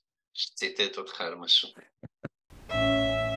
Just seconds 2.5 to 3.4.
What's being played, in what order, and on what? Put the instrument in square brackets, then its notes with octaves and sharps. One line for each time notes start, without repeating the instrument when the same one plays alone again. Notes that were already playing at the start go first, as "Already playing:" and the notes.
[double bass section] A1 C#4 [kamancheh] E5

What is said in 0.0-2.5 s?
שציטט אותך על משהו.